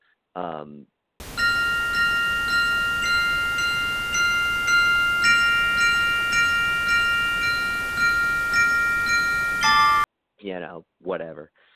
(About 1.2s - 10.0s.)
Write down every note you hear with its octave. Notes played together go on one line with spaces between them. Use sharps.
F6 A#6 F7
F6 A#6 F7
F6 A#6 F7
F6 C7 F7
F6 C7 F7
F6 C7 F7
F6 C7 F7
F6 A#6 D7 F7
F6 A#6 D7 F7
F6 A#6 D7 F7
F6 A#6 D7 F7
F6 A#6 D7
F6 A#6 D7
F6 A#6 D7
F6 A#6 D7
A5 D6 A6 C7 G7